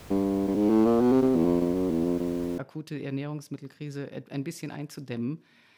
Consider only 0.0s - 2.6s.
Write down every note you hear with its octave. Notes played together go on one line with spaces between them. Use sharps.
G2
G2
G#2
A2
A#2
B2
C3
C3
E2
F2
F2
F#2
E2
F2
F2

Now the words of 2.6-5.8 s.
akute Ernährungsmittelkrise ein bisschen einzudämmen.